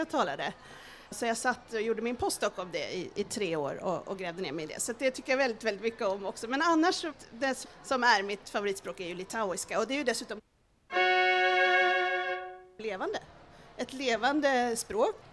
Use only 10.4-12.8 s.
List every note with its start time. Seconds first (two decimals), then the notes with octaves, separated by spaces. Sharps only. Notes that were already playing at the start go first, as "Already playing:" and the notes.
10.92 F#4 C#5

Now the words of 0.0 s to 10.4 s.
talade. Så jag satt och gjorde min postdoc om det i, i tre år och, och, grävde ner mig i det. Så det tycker jag väldigt, väldigt mycket om också. Men annars, det som är mitt favoritspråk är ju litauiska och det är ju dessutom